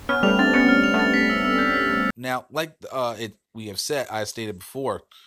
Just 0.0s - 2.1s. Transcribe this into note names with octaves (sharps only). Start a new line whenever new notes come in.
B3 C#4 F6
G3 A3 F7
C4 D4 A6
B3 C#4 C#7
F6
F7
A3 B3
A6
B6
E6
E6
G6
B6
E6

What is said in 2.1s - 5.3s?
Now, like uh, it we have said, I stated before,